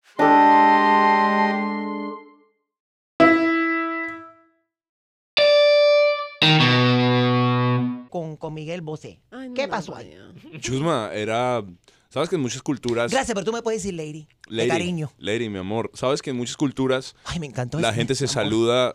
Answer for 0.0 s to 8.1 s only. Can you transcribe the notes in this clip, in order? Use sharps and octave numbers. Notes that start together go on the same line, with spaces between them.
G#3 D4 G4 A4 D#5 A5 C6
E4
D5
D#3
B2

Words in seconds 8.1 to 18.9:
con, con Miguel Bosé. ¿Qué pasó ahí? Chusma era. Sabes que en muchas culturas. Gracias, pero tú me puedes decir lady. Lady, De cariño. Lady, mi amor. Sabes que en muchas culturas. Ay, me encantó La ese, gente se amor. saluda,